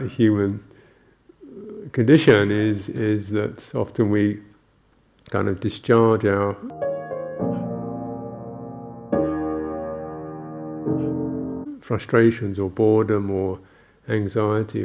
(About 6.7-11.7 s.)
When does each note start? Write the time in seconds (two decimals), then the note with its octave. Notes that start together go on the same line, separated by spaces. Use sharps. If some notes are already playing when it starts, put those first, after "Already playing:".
Already playing: D#2 F5
6.82 C#5
7.11 C5
7.39 C2 A#2 F3
9.12 D#2 D#3 C#5
10.86 F1 F2 C3 D#3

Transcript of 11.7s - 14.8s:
frustrations or boredom or anxiety